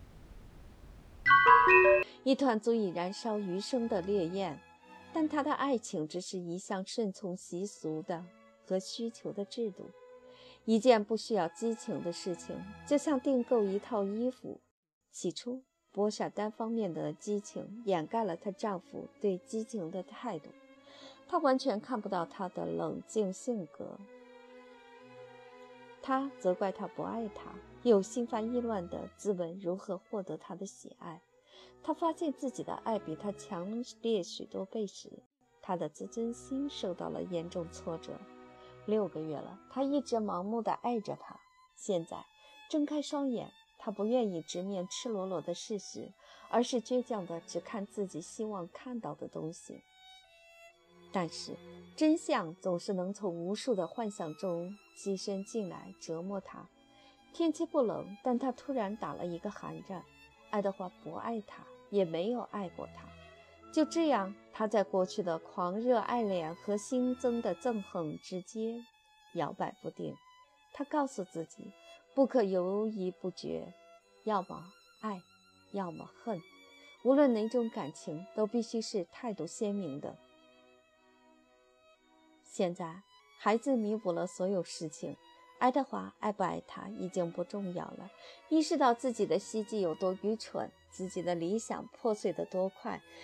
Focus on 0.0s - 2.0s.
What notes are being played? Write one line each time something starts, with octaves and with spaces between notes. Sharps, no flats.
C#6 F#6 G6 B6
A#4 B5 C6 G#6
F#4 A#6 D#7 E7
D5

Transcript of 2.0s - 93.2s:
一团足以燃烧余生的烈焰，但他的爱情只是一项顺从习俗的和需求的制度，一件不需要激情的事情，就像订购一套衣服。起初，波莎单方面的激情掩盖了她丈夫对激情的态度，她完全看不到他的冷静性格。他责怪他不爱他，又心烦意乱地自问如何获得他的喜爱。他发现自己的爱比他强烈许多倍时，他的自尊心受到了严重挫折。六个月了，他一直盲目地爱着她。现在睁开双眼，他不愿意直面赤裸裸的事实，而是倔强地只看自己希望看到的东西。但是，真相总是能从无数的幻想中栖身进来，折磨他。天气不冷，但他突然打了一个寒战。爱德华不爱他，也没有爱过他。就这样，他在过去的狂热爱恋和新增的憎恨之间摇摆不定。他告诉自己，不可犹豫不决，要么爱，要么恨。无论哪种感情，都必须是态度鲜明的。现在，孩子弥补了所有事情。爱德华爱不爱他已经不重要了。意识到自己的希冀有多愚蠢，自己的理想破碎得多快，